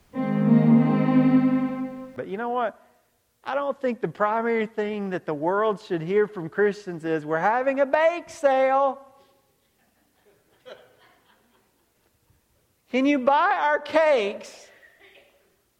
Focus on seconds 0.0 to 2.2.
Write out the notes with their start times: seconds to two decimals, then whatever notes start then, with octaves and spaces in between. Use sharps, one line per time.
0.15 D#3 G#3 C4
0.46 A#3
0.77 C4